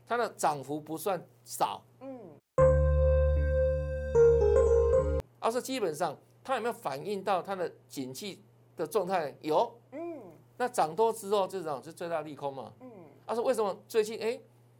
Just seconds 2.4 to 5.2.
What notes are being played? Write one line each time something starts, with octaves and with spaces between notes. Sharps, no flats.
D2 D3 C5
D2 D3
D2 D3 A#4
G#4
C5
A#4
D2 C5
D3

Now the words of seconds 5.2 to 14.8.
而是基本上它有没有反映到它的景气的状态？有，嗯，那涨多之后，这种是最大利空嘛？嗯。他说为什么？最近哎，